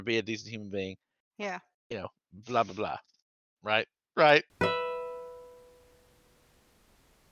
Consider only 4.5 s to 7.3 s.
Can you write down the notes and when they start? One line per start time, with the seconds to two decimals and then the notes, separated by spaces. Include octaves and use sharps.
4.61 B4 E5